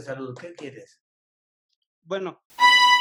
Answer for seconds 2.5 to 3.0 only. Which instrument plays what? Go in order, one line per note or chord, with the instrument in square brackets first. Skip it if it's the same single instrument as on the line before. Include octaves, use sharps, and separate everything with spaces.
[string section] B5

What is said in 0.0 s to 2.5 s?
salud. ¿Qué quieres? Bueno,